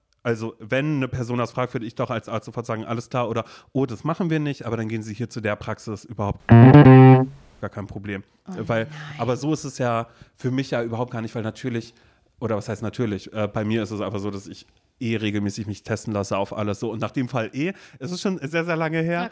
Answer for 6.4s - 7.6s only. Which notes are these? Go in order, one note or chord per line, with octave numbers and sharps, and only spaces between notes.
A#2
C3
D3
C3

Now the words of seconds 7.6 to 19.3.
gar kein Problem. weil, aber so ist es ja für mich ja überhaupt gar nicht, weil natürlich, oder was heißt natürlich, äh, bei mir ist es einfach so, dass ich eh regelmäßig mich testen lasse auf alles so. Und nach dem Fall eh, es ist schon sehr, sehr lange her.